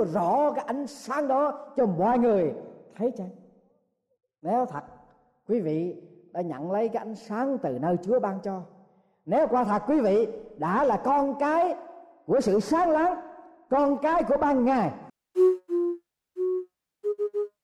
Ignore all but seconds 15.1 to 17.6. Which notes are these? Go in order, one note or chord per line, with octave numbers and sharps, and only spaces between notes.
F#4
F4
F#4
G#4
G#4
G#4